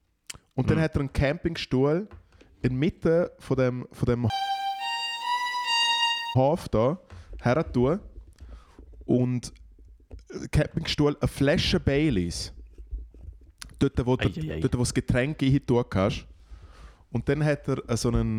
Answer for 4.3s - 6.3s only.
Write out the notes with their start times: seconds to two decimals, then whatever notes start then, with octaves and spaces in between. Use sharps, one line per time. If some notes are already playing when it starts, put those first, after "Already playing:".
Already playing: G5
4.80 A#5
5.23 B5
5.66 A#5